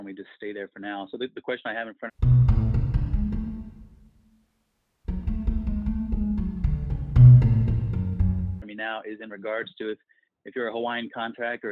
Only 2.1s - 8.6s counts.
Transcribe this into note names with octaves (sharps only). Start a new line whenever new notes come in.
B2
A2
C#3
D3
G#3
A3
F#3
A3
A3
G#3
A3
G#3
F#3
D3
C#3
B2
A2
E2
F#2
F#2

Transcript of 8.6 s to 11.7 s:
of me now is in regards to if, if you're a Hawaiian contractor,